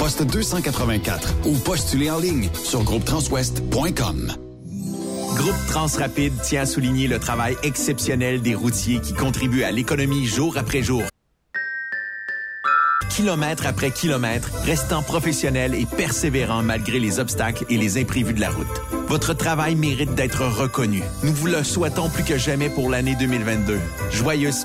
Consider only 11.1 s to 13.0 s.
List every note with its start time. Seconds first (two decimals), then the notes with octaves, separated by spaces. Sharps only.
11.55 G6 A#6
11.92 A6
12.29 A6
12.64 D6 E6 F6 G6 A6 D#7